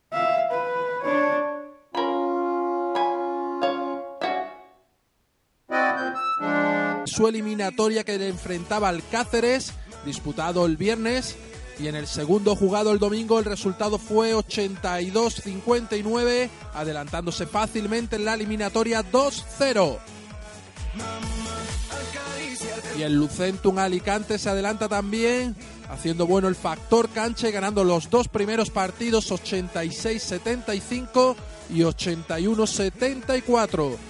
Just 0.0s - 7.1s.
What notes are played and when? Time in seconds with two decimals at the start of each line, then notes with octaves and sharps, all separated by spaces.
0.13 E5 F5
0.51 B4
1.02 D4 C#5
1.95 C#4 F4 A#4 B5
2.95 G#5 B5
3.62 C#5 F5
4.21 C#4 F#4 E5
5.71 C4 E4 F#4 D5 D#5
5.97 A#2 C4 G6
6.15 E6
6.40 F3 G#3 D4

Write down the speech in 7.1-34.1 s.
su eliminatoria que le enfrentaba al Cáceres, disputado el viernes. Y en el segundo jugado el domingo el resultado fue 82-59, adelantándose fácilmente en la eliminatoria 2-0. Y el Lucentum Alicante se adelanta también, haciendo bueno el factor cancha y ganando los dos primeros partidos 86-75 y 81-74,